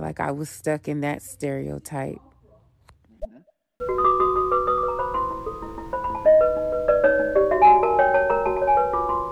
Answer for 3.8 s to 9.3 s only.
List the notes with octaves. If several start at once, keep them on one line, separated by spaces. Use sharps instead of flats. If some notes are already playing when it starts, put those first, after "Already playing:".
Already playing: B4
F#4
D#6
F#4 D6
F#4 D#6
F#4 D#6
B4 D6
B4 D#6
D6
B4
A#5
C5 B5
E4 C6
E4
A4
E4
E4
C5 B5
B5
E4 A5
D#4 D#5
B4
D#4
B4
B4 D5
D#4 C#5
D#4
G4 D5
F#4 E5
G#5
F#4
A#4 A5
C#5 G5
C#5 A5
A#4 A#5
F#4 A5
A5
C#5
G#5
B4
F4 D6
F4 C6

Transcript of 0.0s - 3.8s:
Like I was stuck in that stereotype. Mm-hmm.